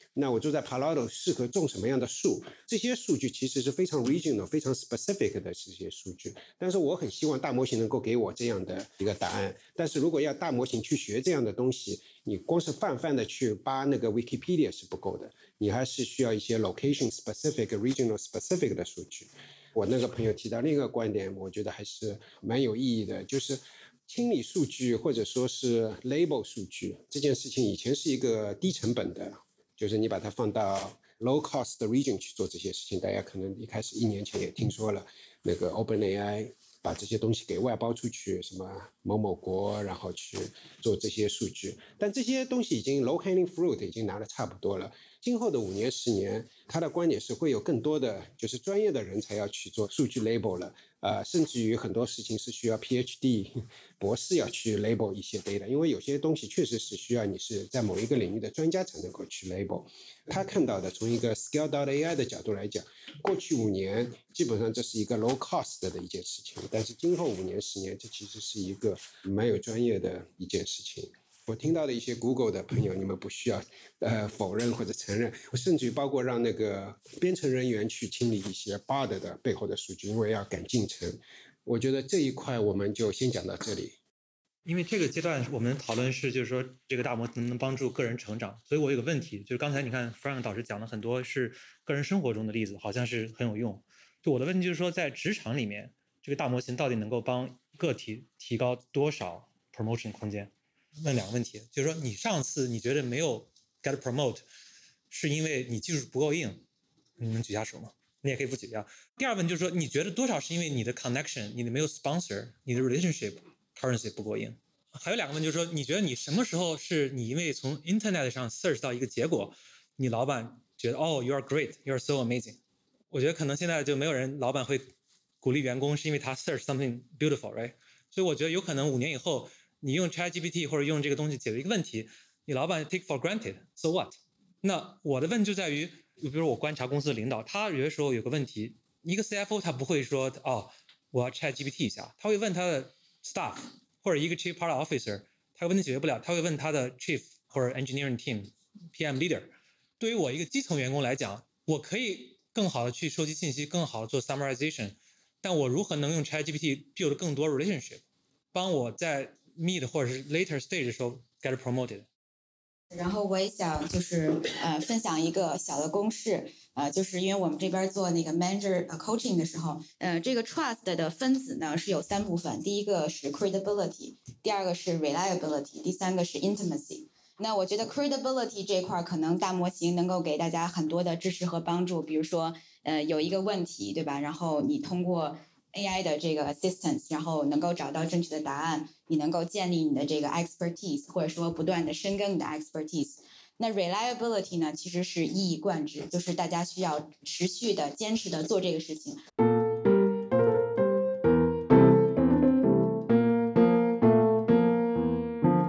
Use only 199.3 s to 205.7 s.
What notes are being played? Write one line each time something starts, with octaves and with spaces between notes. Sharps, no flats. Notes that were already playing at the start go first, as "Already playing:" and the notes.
A#2 A4
G3 A#4
A#2 C5
A#4
A4
A#4
G3 C5
E2 A#4
C3 E3 G3 A4
E2 C4
D4
C4
C3 E3 G3 A3
A#2 A#3
F3 A#3
A#2 A3
F3 A#3
E2
D3 F3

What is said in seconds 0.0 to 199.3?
那我住在 Palo Alto 适合种什么样的树，这些数据其实是非常 regional、非常 specific 的这些数据，但是我很希望大模型能够给我这样的一个答案，但是如果要大模型去学这样的东西，你光是泛泛的去扒那个 Wikipedia 是不够的，你还是需要一些 location。Specific regional specific 的数据，我那个朋友提到另一个观点，我觉得还是蛮有意义的，就是 清理数据或者说是 label 数据这件事情，以前是一个低成本的，就是你把它放到 low cost 的 region 去做这些事情。大家可能一开始一年前也听说了，那个 OpenAI 把这些东西给外包出去，什么某某国，然后去 做这些数据，但这些东西已经 low hanging fruit 已经拿的差不多了。今后的五年、十年，他的观点是会有更多的就是专业的人才要去做数据 label 了，呃，甚至于很多事情是需要 PhD 博士要去 label 一些 data，因为有些东西确实是需要你是在某一个领域的专家才能够去 label。他看到的从一个 scale down AI 的角度来讲，过去五年基本上这是一个 low cost 的一件事情，但是今后五年、十年，这其实是一个 蛮有专业的一件事情。我听到的一些 Google 的朋友，你们不需要 呃否认或者承认，我甚至于包括让那个编程人员去清理一些 bug 的背后的数据，因为要赶进程。我觉得这一块我们就先讲到这里。因为这个阶段我们讨论是，就是说这个大模能不能帮助个人成长，所以我有个问题，就是刚才你看 Frank 导师讲了很多是 个人生活中的例子，好像是很有用。就我的问题就是说，在职场里面，这个大模型到底能够帮个体提高多少 promotion 空间？问两个问题，就是说你上次你觉得没有 get promote，是因为你技术不够硬，你能举下手吗？你也可以不举啊。第二问就是说，你觉得多少是因为你的 connection，你的没有 sponsor，你的 relationship currency 不够硬？还有两个问就是说，你觉得你什么时候是你因为从 internet 上 search 到一个结果，你老板觉得哦，you are great，you are so amazing。我觉得可能现在就没有人老板会 鼓励员工是因为他 search something beautiful，right？所以我觉得有可能五年以后。你用 ChatGPT 或者用这个东西解决一个问题，你老板 take for granted，so what？那我的问就在于，比如我观察公司的领导，他有的时候有个问题，一个 CFO 他不会说哦，我要 Chat GPT 一下，他会问他的 staff 或者一个 Chief part Officer，他问题解决不了，他会问他的 Chief 或者 Engineering Team PM Leader。对于我一个基层员工来讲，我可以更好的去收集信息，更好的做 summarization，但我如何能用 Chat GPT build 更多 relationship，帮我在 meet 或者是 later stage 的时候 get promoted。然后我也想就是呃分享一个小的公式，呃，就是因为我们这边做那个 manager coaching 的时候，呃，这个 trust 的分子呢是有三部分，第一个是 credibility，第二个是 reliability，第三个是 intimacy。那我觉得 credibility 这块可能大模型能够给大家很多的支持和帮助，比如说呃有一个问题对吧，然后你通过 AI 的这个 assistance，然后能够找到正确的答案，你能够建立你的这个 expertise，或者说不断的深耕你的 expertise。那 reliability 呢，其实是一以贯之，就是大家需要持续的、坚持的做这个事情，